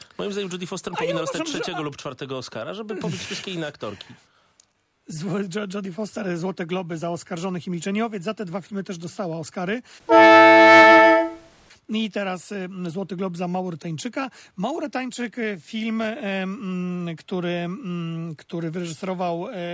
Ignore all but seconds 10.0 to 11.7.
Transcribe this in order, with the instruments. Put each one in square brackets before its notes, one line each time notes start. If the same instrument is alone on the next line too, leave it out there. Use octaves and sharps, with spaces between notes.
[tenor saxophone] E4 [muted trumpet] A4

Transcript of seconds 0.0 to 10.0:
Moim zdaniem Judy Foster ja powinna uważam, dostać że- trzeciego lub czwartego Oscara, żeby pobić wszystkie inne aktorki. Jodie Foster Złote Globy za Oskarżonych i Milczeniowiec. Za te dwa filmy też dostała Oscary.